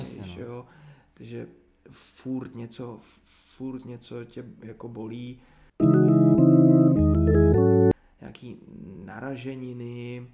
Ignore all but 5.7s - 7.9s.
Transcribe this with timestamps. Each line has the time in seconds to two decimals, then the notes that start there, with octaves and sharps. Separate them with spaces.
5.80 C#3 E3 G#3 D#4 E4
5.94 F#4
6.08 E4
6.38 C#3 E3 C4 D#4
6.96 E2 D#3 G#3 D#4
7.15 E4
7.27 A4
7.34 E4 G#4
7.54 G#2 F#3 C#4 F#4 A4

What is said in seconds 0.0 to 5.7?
jasně, no. jo. Takže furt něco, furt něco tě jako bolí,